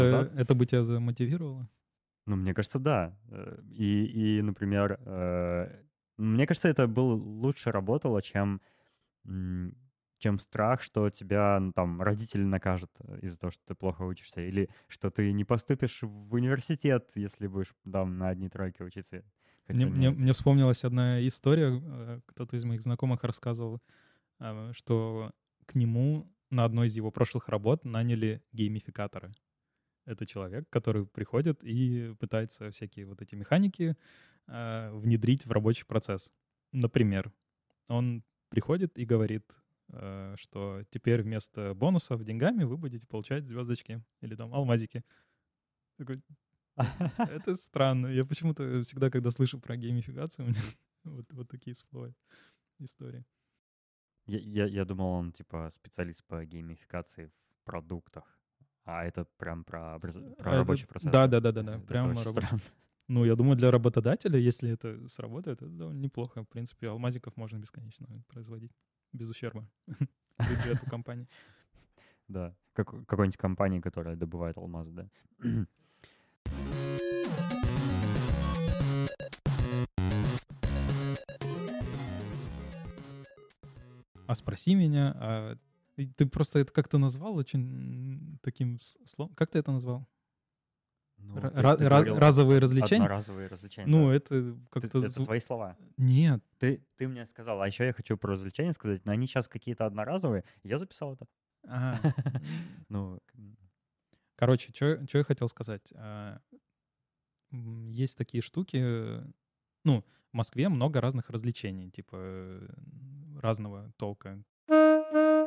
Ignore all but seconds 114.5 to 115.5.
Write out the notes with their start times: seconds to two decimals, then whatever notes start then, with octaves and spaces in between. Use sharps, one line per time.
114.71 D#4
115.13 D#4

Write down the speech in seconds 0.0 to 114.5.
назад. Это бы тебя замотивировало? Ну, мне кажется, да. Э, и, и например, э, мне кажется, это было лучше работало, чем, чем страх, что тебя там родители накажут из-за того, что ты плохо учишься, или что ты не поступишь в университет, если будешь там на одни тройки учиться. Мне, мне, мне вспомнилась одна история, э, кто-то из моих знакомых рассказывал, что к нему на одной из его прошлых работ наняли геймификаторы это человек, который приходит и пытается всякие вот эти механики э, внедрить в рабочий процесс. Например, он приходит и говорит, э, что теперь вместо бонусов деньгами вы будете получать звездочки или там алмазики. Такой, это странно. Я почему-то всегда, когда слышу про геймификацию, у меня вот, вот такие всплывают истории. Я, я, я думал, он типа специалист по геймификации в продуктах. А это прям про, образ... про это... рабочий процесс? Да, да, да, да, да. Прям раб... Ну, я думаю, для работодателя, если это сработает, это довольно неплохо. В принципе, алмазиков можно бесконечно производить без ущерба бюджету компании. Да, как, какой-нибудь компании, которая добывает алмазы, да. А спроси меня, а ты просто это как-то назвал очень таким словом. Как ты это назвал? Ну, Р- ты, ты разовые развлечения? Одноразовые развлечения. Ну, да. это как-то... Это, это твои слова. Нет. Ты, ты мне сказал, а еще я хочу про развлечения сказать, но они сейчас какие-то одноразовые. Я записал это. Ага. ну... Короче, что я хотел сказать. А, есть такие штуки, ну, в Москве много разных развлечений, типа разного толка.